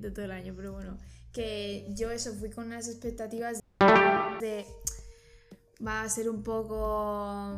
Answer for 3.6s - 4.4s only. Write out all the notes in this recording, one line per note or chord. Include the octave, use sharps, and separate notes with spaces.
G3
A3
G4